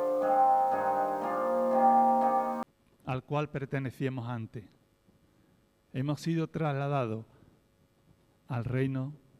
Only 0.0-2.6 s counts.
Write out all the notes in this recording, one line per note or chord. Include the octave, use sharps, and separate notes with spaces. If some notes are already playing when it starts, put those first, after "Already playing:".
Already playing: D3 F3 D4 F4 G4
D#3 G#3 C4 D#4
G2 D#3 G#3 D#4
A#2 F3 A#3 F4
C3 D#3 A#3
D#3 A#3 D#4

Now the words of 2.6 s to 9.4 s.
al cual pertenecíamos antes. Hemos sido trasladados al reino